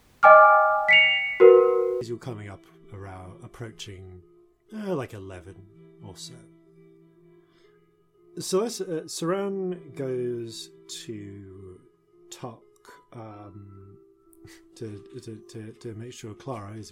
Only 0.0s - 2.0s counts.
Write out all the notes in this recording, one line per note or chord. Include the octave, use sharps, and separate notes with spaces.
D#5 G5 G#5 D6 F6
B6 C#7 F7
F#4 A#4 B4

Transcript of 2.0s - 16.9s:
as you're coming up around approaching uh, like 11 or so. So as, uh, Saran goes to Tuck um, to, to, to, to make sure Clara, is